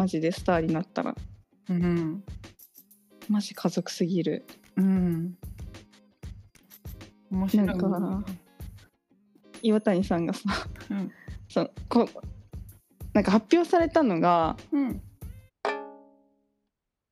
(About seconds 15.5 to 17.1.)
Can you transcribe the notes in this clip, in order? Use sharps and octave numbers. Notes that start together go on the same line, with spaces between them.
G#3 C#4 D4